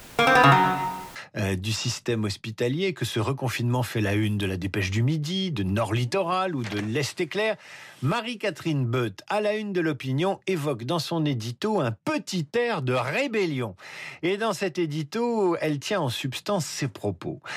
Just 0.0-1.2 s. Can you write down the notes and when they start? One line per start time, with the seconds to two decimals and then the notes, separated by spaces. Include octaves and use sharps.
0.19 A#3
0.27 C4
0.35 B3
0.43 C#3
0.52 F#3